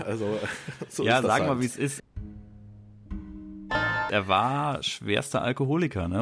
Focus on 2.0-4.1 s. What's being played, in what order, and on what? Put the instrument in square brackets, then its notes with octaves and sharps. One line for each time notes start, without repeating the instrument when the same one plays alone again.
[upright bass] G#2
G3 D#4
[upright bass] A1 [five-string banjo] C4 D#4 [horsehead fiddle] A5 [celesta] F6 A6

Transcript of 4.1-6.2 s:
Er war schwerster Alkoholiker, ne?